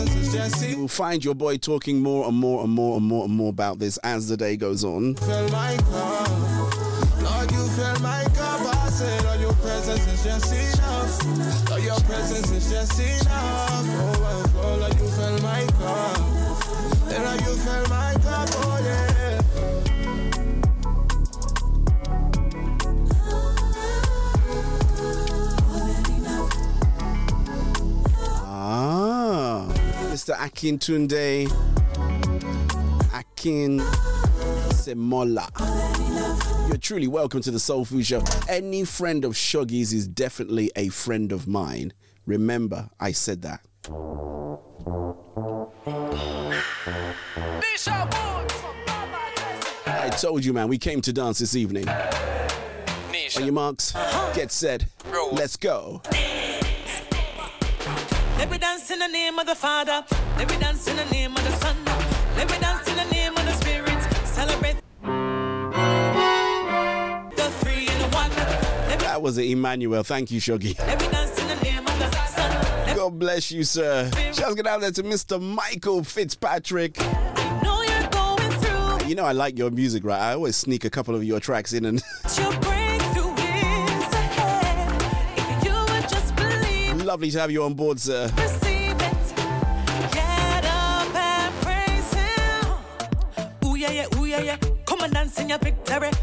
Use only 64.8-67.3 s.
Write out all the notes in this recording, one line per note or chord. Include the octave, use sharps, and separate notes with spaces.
G2 C3
A#2 F#3 E4 C5 F#6
F#4 G#4 B4 F#5 A#5 B5
G3 F4 D5